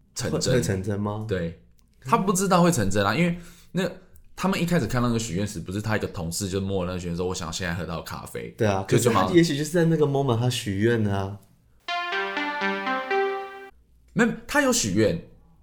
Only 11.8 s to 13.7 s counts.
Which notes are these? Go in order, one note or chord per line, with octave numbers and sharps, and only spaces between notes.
F4
G3
D4
G3
C4
G4